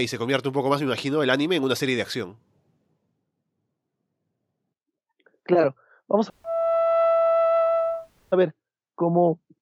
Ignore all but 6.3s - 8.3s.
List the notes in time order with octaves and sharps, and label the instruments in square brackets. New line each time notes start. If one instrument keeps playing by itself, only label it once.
[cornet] E5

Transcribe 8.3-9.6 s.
a ver cómo